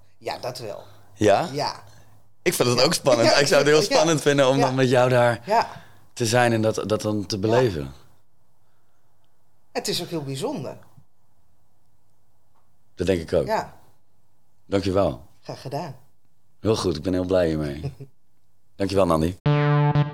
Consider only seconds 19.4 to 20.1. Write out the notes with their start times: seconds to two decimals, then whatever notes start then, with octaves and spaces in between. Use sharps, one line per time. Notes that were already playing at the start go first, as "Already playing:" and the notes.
19.46 D3
19.95 D3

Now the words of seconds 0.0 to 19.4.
Ja, dat wel. Ja? Ja. Ik vind het ook spannend. Ja, ik zou het heel spannend vinden om dan met jou daar Ja. te zijn en dat, dat dan te beleven. Het is ook heel bijzonder. Dat denk ik ook. Ja, Dankjewel. Graag gedaan. Heel goed, ik ben heel blij hiermee. Dankjewel, Nandi.